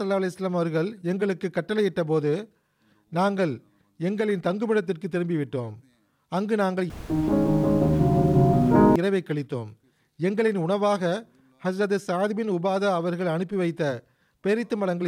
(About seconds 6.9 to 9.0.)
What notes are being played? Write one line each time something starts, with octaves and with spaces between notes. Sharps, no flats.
D#3
G#3 C#4
D#3
G#3 C#4
D#2
C#3 F#3
D#2
C#3 F#3
B2
G#3 D#4 A#4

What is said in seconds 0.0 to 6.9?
சல்லா அலி இஸ்லாம் அவர்கள் எங்களுக்கு கட்டளையிட்ட போது நாங்கள் எங்களின் தங்குமிடத்திற்கு திரும்பிவிட்டோம். அங்கு நாங்கள்